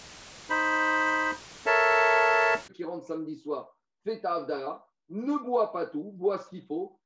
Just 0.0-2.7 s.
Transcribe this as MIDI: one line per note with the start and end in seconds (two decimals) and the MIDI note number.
0.50 1.31 63
0.50 1.31 72
0.50 1.31 83
1.66 2.54 69
1.66 2.54 70
1.66 2.54 73
1.66 2.54 76
1.66 2.54 81